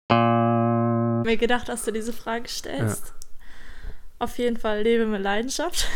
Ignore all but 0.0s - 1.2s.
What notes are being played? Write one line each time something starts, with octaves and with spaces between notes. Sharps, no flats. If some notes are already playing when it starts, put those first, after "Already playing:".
A#2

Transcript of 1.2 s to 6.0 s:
mir gedacht, dass du diese Frage stellst. Auf jeden Fall lebe mit Leidenschaft.